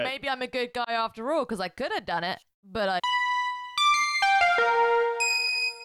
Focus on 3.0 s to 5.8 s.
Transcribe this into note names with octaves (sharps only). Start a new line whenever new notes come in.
B5
D6
C7
G5
F5
A#4
D#7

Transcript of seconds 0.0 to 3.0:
maybe I'm a good guy after all because I could have done it, but I